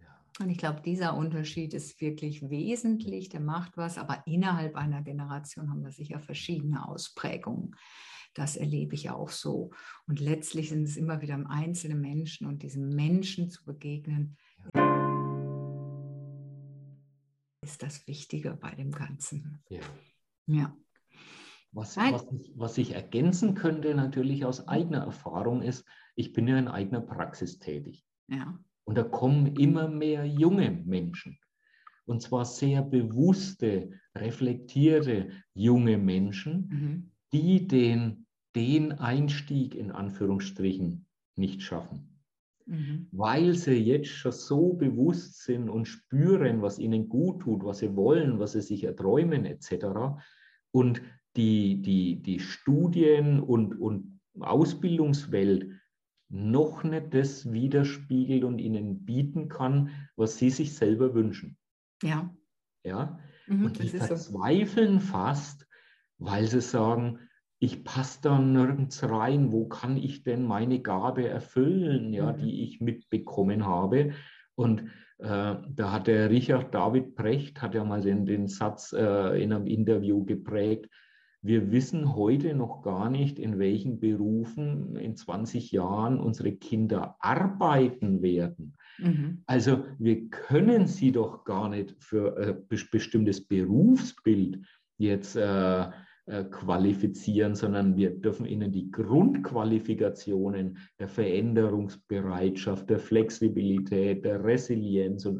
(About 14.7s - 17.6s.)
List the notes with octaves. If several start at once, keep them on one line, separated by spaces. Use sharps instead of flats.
C#3 G#3 D4 F4 C5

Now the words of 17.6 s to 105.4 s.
ist das Wichtige bei dem Ganzen. Ja. ja. Was, was, ich, was ich ergänzen könnte natürlich aus eigener Erfahrung ist, ich bin ja in eigener Praxis tätig. Ja. Und da kommen immer mehr junge Menschen und zwar sehr bewusste, reflektierte junge Menschen, mhm. die den, den Einstieg in Anführungsstrichen nicht schaffen. Mhm. Weil sie jetzt schon so bewusst sind und spüren, was ihnen gut tut, was sie wollen, was sie sich erträumen etc. Und die, die, die Studien- und, und Ausbildungswelt noch nicht das widerspiegelt und ihnen bieten kann, was sie sich selber wünschen. Ja. Ja. Mhm, und die verzweifeln so. fast, weil sie sagen, ich passe da nirgends rein, wo kann ich denn meine Gabe erfüllen, ja, mhm. die ich mitbekommen habe. Und äh, da hat der Richard David Brecht, hat ja mal den, den Satz äh, in einem Interview geprägt, wir wissen heute noch gar nicht, in welchen Berufen in 20 Jahren unsere Kinder arbeiten werden. Mhm. Also wir können sie doch gar nicht für ein bestimmtes Berufsbild jetzt äh, äh, qualifizieren, sondern wir dürfen ihnen die Grundqualifikationen der Veränderungsbereitschaft, der Flexibilität, der Resilienz und